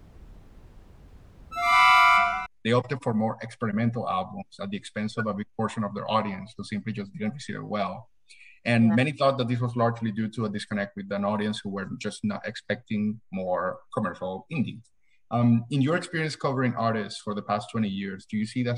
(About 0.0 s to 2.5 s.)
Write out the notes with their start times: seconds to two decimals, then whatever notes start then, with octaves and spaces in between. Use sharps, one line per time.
1.52 E6
1.57 F5
1.62 D6
1.67 B5
1.72 F#5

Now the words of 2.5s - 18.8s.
they opted for more experimental albums at the expense of a big portion of their audience who simply just didn't receive it well. And yeah. many thought that this was largely due to a disconnect with an audience who were just not expecting more commercial indie. Um, in your experience covering artists for the past 20 years, do you see that